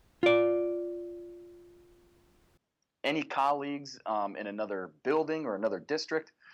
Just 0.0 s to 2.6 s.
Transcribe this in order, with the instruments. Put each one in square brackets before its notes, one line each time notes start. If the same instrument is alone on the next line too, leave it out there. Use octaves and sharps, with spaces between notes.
[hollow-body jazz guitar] F4 D5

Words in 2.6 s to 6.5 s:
any colleagues um, in another building or another district.